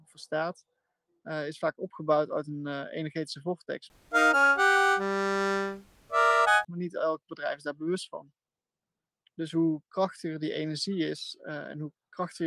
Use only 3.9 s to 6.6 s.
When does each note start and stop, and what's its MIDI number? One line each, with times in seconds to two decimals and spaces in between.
4.14 4.30 63
4.14 4.30 70
4.14 4.30 77
4.33 4.52 61
4.33 4.52 89
4.58 4.96 67
4.58 4.96 78
4.98 5.77 55
6.13 6.43 70
6.13 6.43 74
6.13 6.43 76
6.46 6.58 75
6.46 6.58 78
6.46 6.58 80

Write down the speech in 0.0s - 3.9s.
verstaat, is vaak opgebouwd uit een energetische vortex.